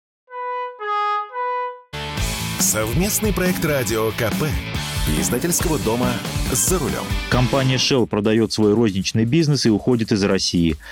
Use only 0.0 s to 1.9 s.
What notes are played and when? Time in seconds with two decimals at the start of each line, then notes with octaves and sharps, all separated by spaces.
0.30 B4
0.80 G#4
1.32 B4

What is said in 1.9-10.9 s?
Совместный проект радио КП. Издательского дома «За рулем». Компания Shell продает свой розничный бизнес и уходит из России.